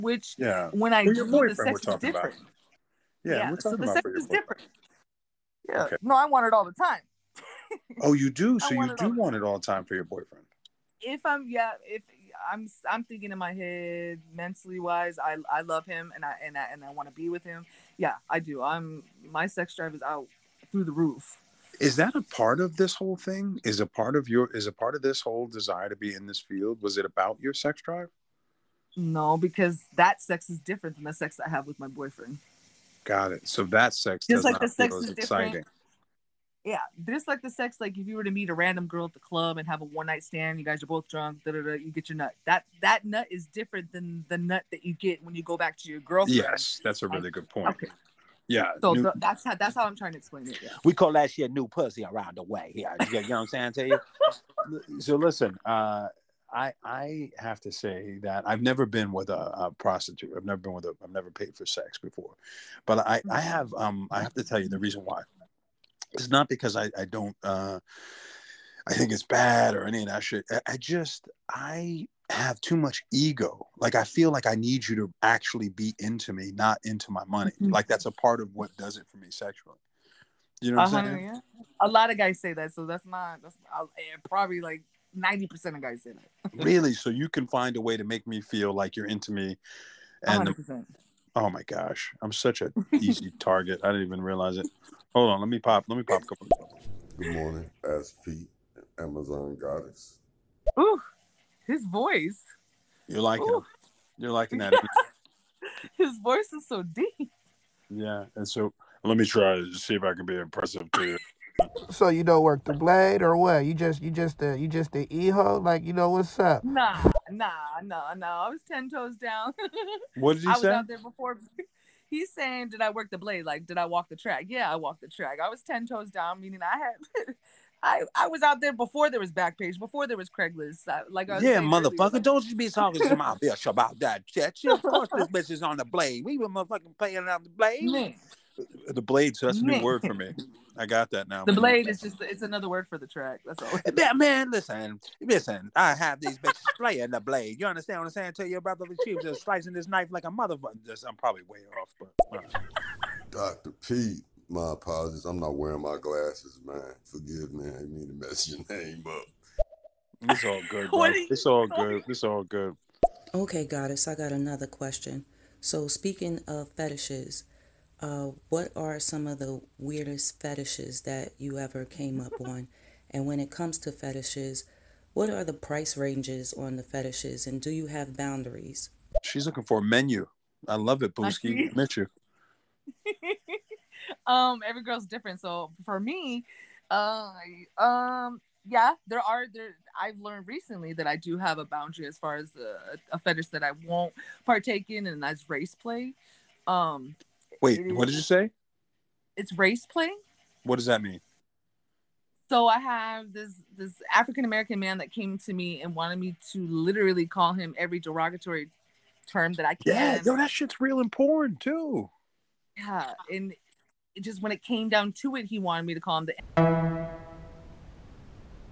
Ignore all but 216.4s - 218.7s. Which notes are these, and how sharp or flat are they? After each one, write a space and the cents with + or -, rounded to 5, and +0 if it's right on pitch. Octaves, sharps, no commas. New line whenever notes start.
E3 +0 E5 -10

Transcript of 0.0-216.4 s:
Which Yeah. when I do the sex we're is talking about. different. Yeah, we're so talking the about sex is boyfriend. different. Yeah, Okay. no, I want it all the time. Oh, you do. So you do want it all the time for your boyfriend. If I'm yeah, if I'm I'm thinking in my head mentally wise, I I love him and I and I and I want to be with him. Yeah, I do. I'm my sex drive is out through the roof. Is that a part of this whole thing? Is a part of your is a part of this whole desire to be in this field? Was it about your sex drive? No, because that sex is different than the sex I have with my boyfriend. Got it. So that sex Just like the sex feel is exciting. different. Yeah, this like the sex like if you were to meet a random girl at the club and have a one night stand, you guys are both drunk, da da da, you get your nut. That that nut is different than the nut that you get when you go back to your girlfriend. Yes, that's a really good point. Okay. Yeah. So new- th- that's how that's how I'm trying to explain it. Yeah. We call that shit new pussy around the way. Yeah, you know what I'm saying to you? so listen, uh, I I have to say that I've never been with a, a prostitute. I've never been with a. I've never paid for sex before, but I I have um I have to tell you the reason why. It's not because I I don't uh I think it's bad or any of that shit. I, I just I have too much ego. Like I feel like I need you to actually be into me, not into my money. Mhm. Like that's a part of what does it for me sexually. You know what I'm saying? yeah. A lot of guys say that, so that's not that's uh, probably like ninety percent of guys say that. really so you can find a way to make me feel like you're into me and hundred percent. oh my gosh i'm such an easy target i didn't even realize it hold on let me pop let me pop a couple Good morning, Ass Feet, Amazon Goddess. Ooh, his voice. you're liking Ooh. it you're liking that His voice is so deep. yeah and so let me try to see if i can be impressive to you So you don't work the blade or what? You just you just the you just the e ho like you know what's up? Nah, nah, nah, nah. I was ten toes down. What did he I was out there before. He's saying, "Did I work the blade? Like, did I walk the track? Yeah, I walked the track. I was ten toes down, meaning I had, I, I was out there before there was Backpage, before there was Craigslist. I, like I was Yeah, saying earlier, motherfucker, don't you be talking to my bitch about that shit. She, of course, this bitch is on the blade. We were motherfucking playing on the blade. Man, the blade so that's a new Man. word for me i got that now the blade is just it's another word for the track. That's all. Man, man, listen, listen. I have these bitches playing the blade. You understand what I'm saying to you, brother? She was just slicing this knife like a motherfucker. Just- i'm probably way off but uh, Dr. Pete, my apologies. I'm not wearing my glasses, man. Forgive me. I didn't to mess your name up. it's all good bro. What are you it's all good it's all good Okay, goddess, I got another question. So, speaking of fetishes, uh, what are some of the weirdest fetishes that you ever came up on? And when it comes to fetishes, what are the price ranges on the fetishes? And do you have boundaries? she's looking for a menu i love it I Booski. see. miss you um, every girl's different. So for me, uh, um, yeah, there are there. I've learned recently that I do have a boundary as far as a, a fetish that I won't partake in, and that's race play. Um, wait it what did you say It's race play. what does that mean So I have this this African American man that came to me and wanted me to literally call him every derogatory term that I can. Yeah, yo, that shit's real important too. Yeah, and it just when it came down to it, he wanted me to call him the